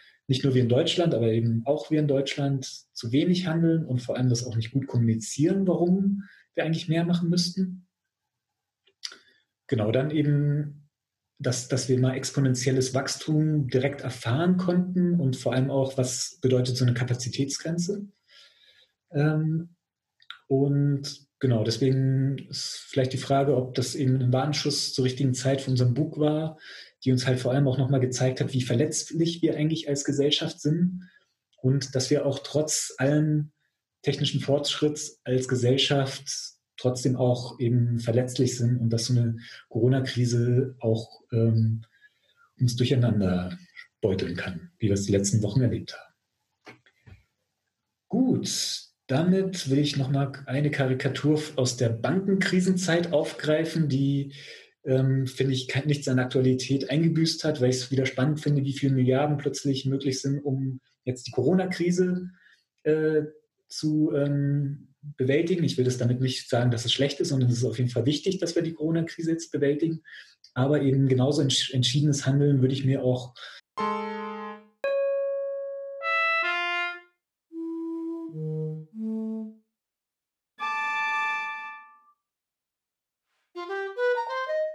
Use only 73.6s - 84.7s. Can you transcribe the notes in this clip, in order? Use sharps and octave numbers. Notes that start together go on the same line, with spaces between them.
G#3 A4 C6
C#5
E5
F4
E4
D#3
A3
A5 D6
F4
G4
B4
A#5
C5
D#5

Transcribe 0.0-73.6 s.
nicht nur wie in Deutschland, aber eben auch wie in Deutschland zu wenig handeln und vor allem das auch nicht gut kommunizieren, warum wir eigentlich mehr machen müssten. Genau, dann eben, dass, dass wir mal exponentielles Wachstum direkt erfahren konnten und vor allem auch, was bedeutet so eine Kapazitätsgrenze. Ähm, und genau, deswegen ist vielleicht die Frage, ob das eben ein Warnschuss zur richtigen Zeit für unseren Buch war, die uns halt vor allem auch nochmal gezeigt hat, wie verletzlich wir eigentlich als Gesellschaft sind und dass wir auch trotz allen technischen Fortschritts als Gesellschaft trotzdem auch eben verletzlich sind und dass so eine Corona-Krise auch ähm, uns durcheinander beuteln kann, wie wir es die letzten Wochen erlebt haben. Gut, damit will ich nochmal eine Karikatur aus der Bankenkrisenzeit aufgreifen, die, ähm, finde ich, nichts an Aktualität eingebüßt hat, weil ich es wieder spannend finde, wie viele Milliarden plötzlich möglich sind, um jetzt die Corona-Krise äh, zu ähm, bewältigen. Ich will das damit nicht sagen, dass es schlecht ist, sondern es ist auf jeden Fall wichtig, dass wir die Corona-Krise jetzt bewältigen. Aber eben genauso entschiedenes Handeln würde ich mir auch